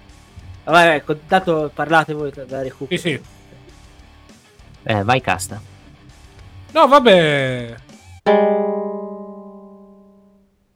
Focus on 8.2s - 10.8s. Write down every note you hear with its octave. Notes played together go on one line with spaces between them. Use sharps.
G3 G#3